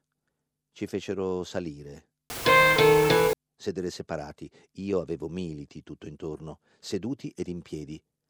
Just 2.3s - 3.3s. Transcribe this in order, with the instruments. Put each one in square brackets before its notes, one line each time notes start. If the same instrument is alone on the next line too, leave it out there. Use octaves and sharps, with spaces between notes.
[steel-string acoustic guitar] D#3 [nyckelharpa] C5
[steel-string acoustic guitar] D#3 [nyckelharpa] A4
[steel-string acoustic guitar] E3